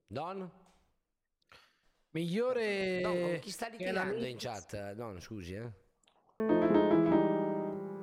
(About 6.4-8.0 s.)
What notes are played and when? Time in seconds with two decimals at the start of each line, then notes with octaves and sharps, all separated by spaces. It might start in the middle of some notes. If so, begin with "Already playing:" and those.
Already playing: A3
6.49 F3 D#4
6.62 E4
6.70 G#3 D#4
6.91 E3 E4
7.06 E4
7.11 G3 D#4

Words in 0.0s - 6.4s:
Don? Migliore... No, con chi sta litigando in chat? Don, scusi, eh.